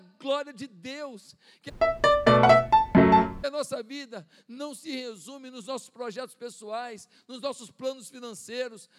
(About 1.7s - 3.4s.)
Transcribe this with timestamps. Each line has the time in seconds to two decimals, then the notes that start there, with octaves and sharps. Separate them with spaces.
1.81 E5
2.04 D5
2.26 B2 A3 D5
2.43 F#5
2.49 E5
2.72 A5
2.95 F#2 F#3 A3
3.12 A5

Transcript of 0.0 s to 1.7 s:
a glória de Deus, que